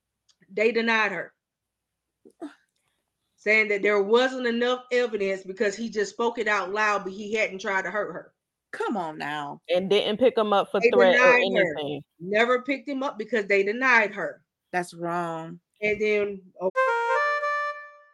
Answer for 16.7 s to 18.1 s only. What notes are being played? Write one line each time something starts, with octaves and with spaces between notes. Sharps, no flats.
C5
A#4
C5
D5
D5